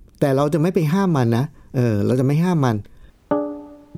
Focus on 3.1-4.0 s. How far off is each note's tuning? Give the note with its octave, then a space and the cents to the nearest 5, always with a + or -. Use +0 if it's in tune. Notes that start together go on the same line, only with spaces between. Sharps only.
D4 -10 G#4 +0 F#5 +0